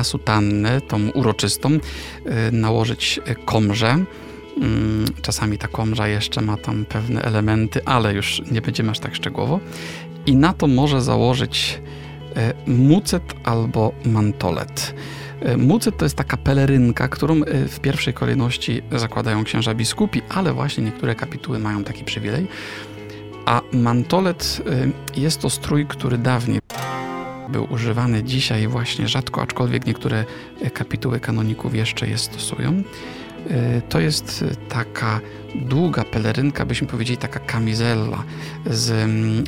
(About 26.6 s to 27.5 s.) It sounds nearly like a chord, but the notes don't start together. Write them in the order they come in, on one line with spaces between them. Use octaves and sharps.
A#3 C3 F3 C4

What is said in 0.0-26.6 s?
sutannę, tą uroczystą, y, nałożyć komrze. Mm, czasami ta komrza jeszcze ma tam pewne elementy, ale już nie będziemy aż tak szczegółowo. I na to może założyć mucet albo mantolet. E, Mucyt to jest taka pelerynka, którą e, w pierwszej kolejności zakładają księża biskupi, ale właśnie niektóre kapituły mają taki przywilej. A mantolet e, jest to strój, który dawniej